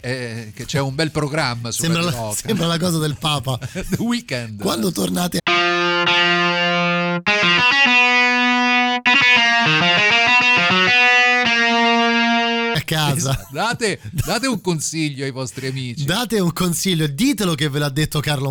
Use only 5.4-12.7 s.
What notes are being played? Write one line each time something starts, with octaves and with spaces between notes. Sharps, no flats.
F3
F3
G#3
F3
B3
C#4
B3
B3
C#4
B3
A#3
D#3
F3
G#3
A#3
B3
B3
F3
F#3
B3
A#3